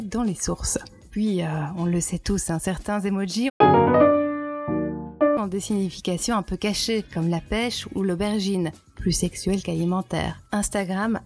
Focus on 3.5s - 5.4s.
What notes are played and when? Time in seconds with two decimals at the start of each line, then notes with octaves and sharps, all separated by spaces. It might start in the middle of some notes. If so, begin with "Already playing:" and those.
3.60 G#1 F#2 D3 F#3 G#4 G#5
3.74 A#3 A#4
3.87 B3 B4
3.94 D#5
4.00 D4 D5
4.67 D#2 D#3 F#3
5.21 D4 D5